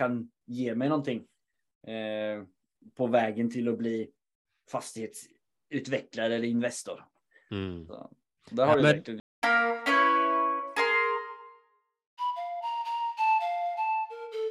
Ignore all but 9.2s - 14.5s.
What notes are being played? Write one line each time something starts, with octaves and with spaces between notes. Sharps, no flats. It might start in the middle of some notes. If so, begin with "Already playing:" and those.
A#3 A#4 F5 B5
C#4 E4 B4 C#5
G#4 A#4 C6
B5
F5
A#5
A#5
A5
F5
A5
A#4
A4